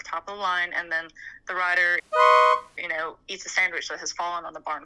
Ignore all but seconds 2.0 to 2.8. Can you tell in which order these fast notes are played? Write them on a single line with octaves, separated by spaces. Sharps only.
D#5 B4 C6 C#6